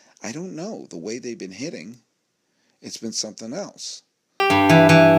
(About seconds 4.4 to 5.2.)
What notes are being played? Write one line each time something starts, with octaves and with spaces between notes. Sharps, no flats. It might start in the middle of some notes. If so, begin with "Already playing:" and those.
Already playing: G4
G2
E3
E3